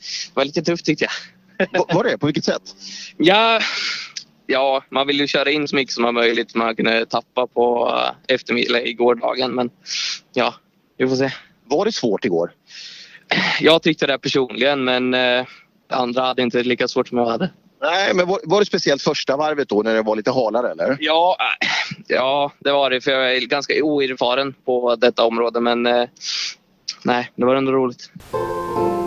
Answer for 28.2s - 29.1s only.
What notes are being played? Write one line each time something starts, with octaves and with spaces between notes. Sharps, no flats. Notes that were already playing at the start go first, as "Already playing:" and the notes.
F2 A4 C5
A#4
G3 F4 A4